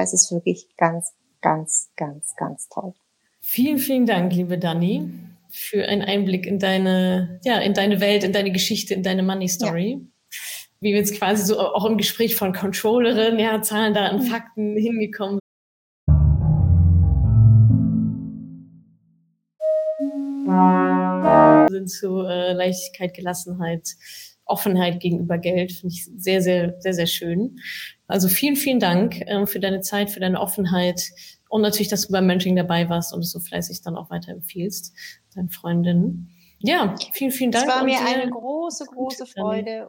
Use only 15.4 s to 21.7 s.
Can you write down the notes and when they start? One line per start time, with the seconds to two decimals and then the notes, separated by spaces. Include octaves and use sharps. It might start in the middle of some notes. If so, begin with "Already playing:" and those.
16.08 D2 G#2 B2
16.40 E1 D#3 F3
16.56 F2 D#3
17.02 C2
17.23 A2 C3
17.70 E3 A3 C4
19.61 D#5
20.00 C#4
20.48 F#3
21.23 D#2 D#4 E5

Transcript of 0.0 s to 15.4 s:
es ist wirklich ganz, ganz, ganz, ganz toll. Vielen, vielen Dank, liebe Dani, für einen Einblick in deine, ja, in deine Welt, in deine Geschichte, in deine Money Story. Ja. Wie wir jetzt quasi so auch im Gespräch von Controllerin, ja, Zahlen, Daten, mhm. Fakten hingekommen